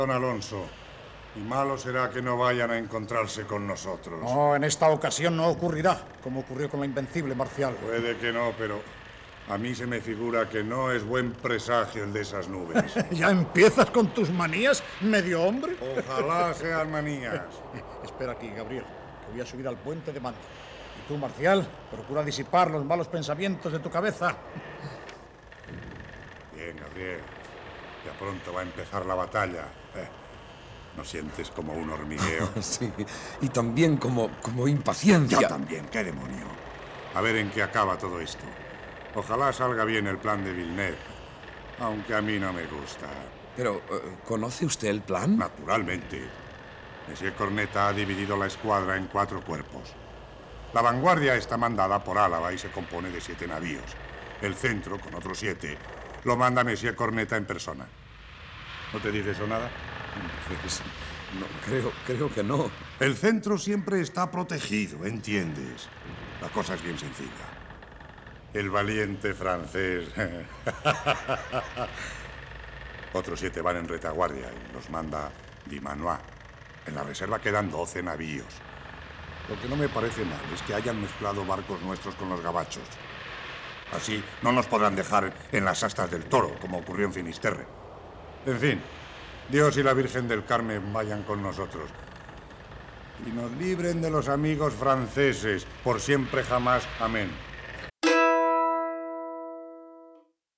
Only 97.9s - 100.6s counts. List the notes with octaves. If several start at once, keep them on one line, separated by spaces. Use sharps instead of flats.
E4 B4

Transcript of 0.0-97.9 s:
don Alonso. Y malo será que no vayan a encontrarse con nosotros. No, en esta ocasión no ocurrirá, como ocurrió con la invencible Marcial. Puede que no, pero a mí se me figura que no es buen presagio el de esas nubes. ¿Ya empiezas con tus manías, medio hombre? Ojalá sean manías. Espera aquí, Gabriel, que voy a subir al puente de mando. Y tú, Marcial, procura disipar los malos pensamientos de tu cabeza. Bien, Gabriel. Ya pronto va a empezar la batalla. Eh, ¿No sientes como un hormigueo? Sí, y también como, como impaciencia. Yo también, qué demonio. A ver en qué acaba todo esto. Ojalá salga bien el plan de Villeneuve, aunque a mí no me gusta. Pero, eh, ¿conoce usted el plan? Naturalmente. Monsieur Corneta ha dividido la escuadra en cuatro cuerpos. La vanguardia está mandada por Álava y se compone de siete navíos. El centro, con otros siete, lo manda Monsieur Corneta en persona. ¿No te dice eso nada? Pues, no, creo, creo que no. El centro siempre está protegido, ¿entiendes? La cosa es bien sencilla. El valiente francés. Otros siete van en retaguardia y los manda Di Manois. En la reserva quedan 12 navíos. Lo que no me parece mal es que hayan mezclado barcos nuestros con los gabachos. Así no nos podrán dejar en las astas del toro, como ocurrió en Finisterre. En fin, Dios y la Virgen del Carmen vayan con nosotros. Y nos libren de los amigos franceses, por siempre jamás. Amén.